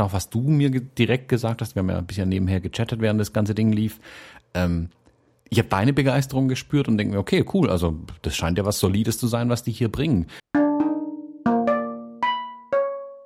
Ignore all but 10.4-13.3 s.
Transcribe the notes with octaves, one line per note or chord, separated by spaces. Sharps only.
D4
D#4
A#3
D5
B5
C#5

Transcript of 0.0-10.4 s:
und auch was du mir direkt gesagt hast, wir haben ja ein bisschen nebenher gechattet, während das ganze Ding lief, ähm, ich habe deine Begeisterung gespürt und denke mir, okay, cool, also das scheint ja was Solides zu sein, was die hier bringen.